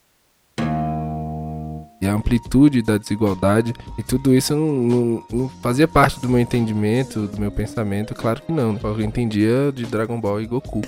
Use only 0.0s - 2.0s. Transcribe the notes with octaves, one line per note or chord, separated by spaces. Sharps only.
D#2